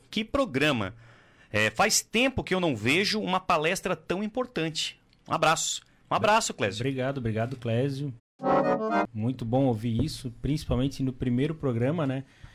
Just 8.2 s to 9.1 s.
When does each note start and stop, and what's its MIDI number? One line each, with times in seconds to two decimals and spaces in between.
8.42 8.59 50
8.42 8.59 51
8.42 8.59 54
8.42 8.59 55
8.42 8.59 60
8.42 8.59 61
8.63 8.73 42
8.63 8.73 50
8.63 8.73 54
8.63 8.73 59
8.63 8.73 62
8.63 8.73 75
8.76 8.88 57
8.90 9.01 55
8.90 9.01 56
8.90 9.01 58
8.90 9.01 63
8.90 9.01 75
8.90 9.01 77